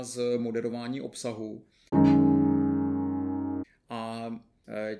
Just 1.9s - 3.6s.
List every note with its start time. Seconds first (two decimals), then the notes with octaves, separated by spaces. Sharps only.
1.92 F#2 D#3 G#3 D#4 G#4